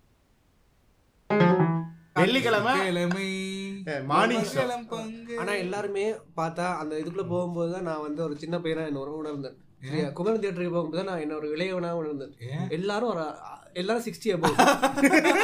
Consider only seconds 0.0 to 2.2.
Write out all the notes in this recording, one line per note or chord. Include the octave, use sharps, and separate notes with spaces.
G#3
F3
F#3
E3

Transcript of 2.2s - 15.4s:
வெள்ளிக்கிழமை. கிழமை மார்னிங் ஆனா எல்லாருமே பார்த்தா அந்த இதுக்குள்ள போகும்போது தான் நான் வந்து ஒரு சின்ன பையனா என்ன ஒரு உணர்ந்தேன் சரியா குமரன் தியேட்டருக்கு போகும்போது நான் என்ன ஒரு இளையவனா உணர்ந்தேன் எல்லாரும் ஒரு எல்லாரும் சிக்ஸ்டி அபோவ்